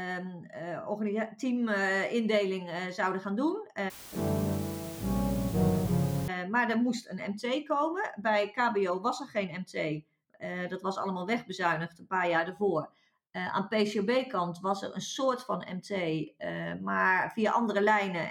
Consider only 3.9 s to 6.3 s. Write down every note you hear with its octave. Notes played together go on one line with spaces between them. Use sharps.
F#2 D3 E3 G3 A3
E3
A#1 C3 G3 C#4
G1 A#2 D#3 E3 F#3
G1 C#3 F3